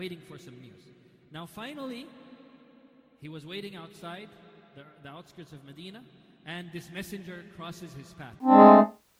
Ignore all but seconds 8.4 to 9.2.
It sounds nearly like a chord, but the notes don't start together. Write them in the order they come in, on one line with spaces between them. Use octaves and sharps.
C4 D4 G#3 G#4 A3